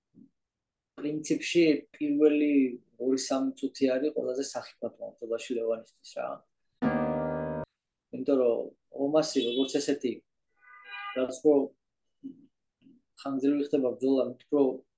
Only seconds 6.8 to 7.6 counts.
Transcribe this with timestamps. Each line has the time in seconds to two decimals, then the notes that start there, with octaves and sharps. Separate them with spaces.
6.82 D#2 D#3 A#3 B3 D4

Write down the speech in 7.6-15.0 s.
იმიტომ რომ ომასი როგორც ესეთი რაც რო ხანგრძლივი ხდება ბრძოლა, უფრო